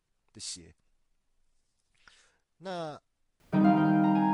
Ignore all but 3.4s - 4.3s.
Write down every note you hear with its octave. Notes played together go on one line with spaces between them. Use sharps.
D#3 G3 C4 D#4 G5
F5
G5
A#5
G#5